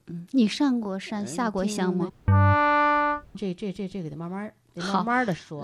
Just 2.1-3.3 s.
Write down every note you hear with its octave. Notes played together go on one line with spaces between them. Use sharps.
G2 D4